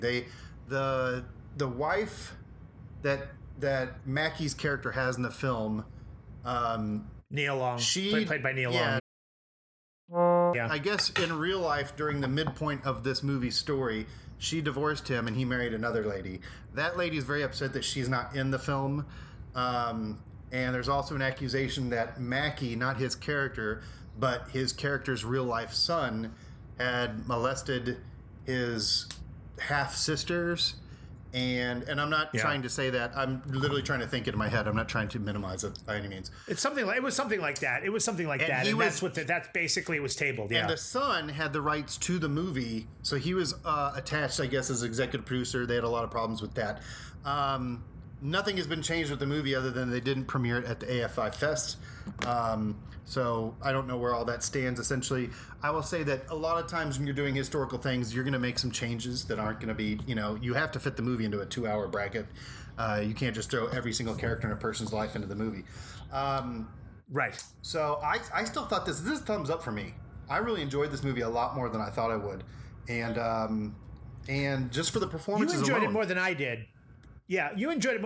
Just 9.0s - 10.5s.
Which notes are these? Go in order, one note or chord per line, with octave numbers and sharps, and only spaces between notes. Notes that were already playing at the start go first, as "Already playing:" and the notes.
F3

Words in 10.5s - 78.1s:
Yeah, I guess in real life, during the midpoint of this movie's story, she divorced him and he married another lady. That lady is very upset that she's not in the film. Um, and there's also an accusation that Mackie, not his character, but his character's real life son, had molested his half sisters and and I'm not Yeah. trying to say that. I'm literally trying to think it in my head. I'm not trying to minimize it by any means. It's something like it was something like that. It was something like And that, he and was- that's what the, that's basically it was tabled. Yeah, And the son had the rights to the movie, so he was uh, attached, I guess, as executive producer. They had a lot of problems with that. Um, nothing has been changed with the movie other than they didn't premiere it at the AFI Fest. Um, so I don't know where all that stands. Essentially, I will say that a lot of times when you're doing historical things, you're going to make some changes that aren't going to be, you know, you have to fit the movie into a two-hour bracket. Uh, you can't just throw every single character in a person's life into the movie. Um, right. So I, I still thought this this is thumbs up for me. I really enjoyed this movie a lot more than I thought I would, and um, and just for the performance you enjoyed alone. it more than I did. Yeah, you enjoyed it.